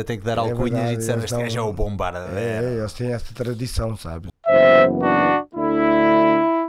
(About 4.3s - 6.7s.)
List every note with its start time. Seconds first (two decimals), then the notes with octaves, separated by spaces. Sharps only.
4.47 F#1 F#2 E3 B3 C5 E5
5.01 D4 F#4
5.54 D2 D3 A3 D4 E4